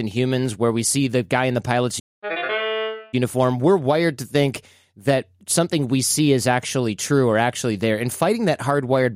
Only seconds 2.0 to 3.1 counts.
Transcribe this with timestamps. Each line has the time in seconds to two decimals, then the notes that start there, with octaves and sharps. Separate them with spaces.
2.23 G#3
2.30 E3
2.36 F4
2.43 C3
2.49 A3